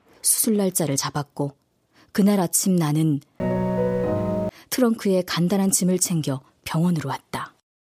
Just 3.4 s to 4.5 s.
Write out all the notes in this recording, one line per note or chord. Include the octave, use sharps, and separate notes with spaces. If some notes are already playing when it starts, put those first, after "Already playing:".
Already playing: B2 F#3 D#5
C#5
B4
G#2 F#3 D#5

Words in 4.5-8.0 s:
트렁크에 간단한 짐을 챙겨 병원으로 왔다.